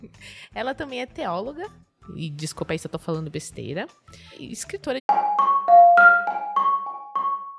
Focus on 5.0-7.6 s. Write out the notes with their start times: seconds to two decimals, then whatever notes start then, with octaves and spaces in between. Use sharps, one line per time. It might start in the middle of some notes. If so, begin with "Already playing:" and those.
5.09 G#5
5.39 C#6
5.68 F5
5.97 F6
6.27 G#5
6.56 C#6
6.86 G#5
7.15 C#6